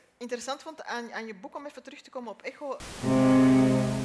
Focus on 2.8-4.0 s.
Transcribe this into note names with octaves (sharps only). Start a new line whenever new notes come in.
C3 G#3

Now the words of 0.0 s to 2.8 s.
interessant vond aan, aan je boek, om even terug te komen op Echo,